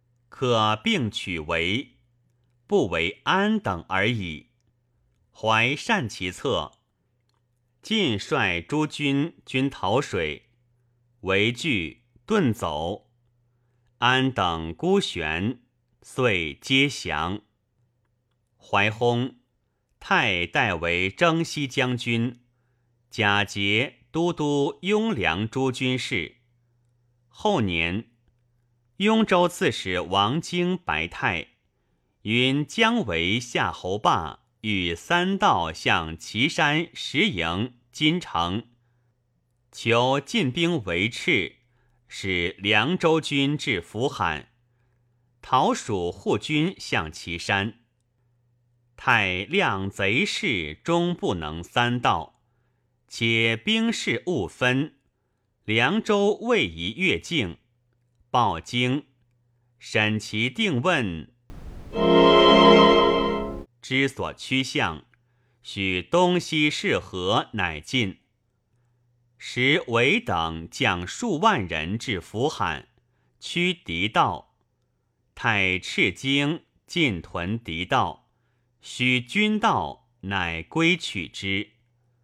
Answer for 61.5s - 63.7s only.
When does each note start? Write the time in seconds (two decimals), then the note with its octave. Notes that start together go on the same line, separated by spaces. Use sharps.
61.95 F3 G#3 C#4 A#4 E5 C6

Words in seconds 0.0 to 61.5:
可并取为，不为安等而已。怀善其策，尽率诸军军逃水，为惧遁走。安等孤悬，遂皆降。怀薨，太代为征西将军，假节。都督雍凉诸军事。后年，雍州刺史王经白泰云姜维、夏侯霸与三道向岐山、石营、金城，求进兵围赤，使凉州军至扶罕。讨蜀护军向岐山，太量贼势，终不能三道。且兵士勿分，凉州未移越境，报京，审其定问，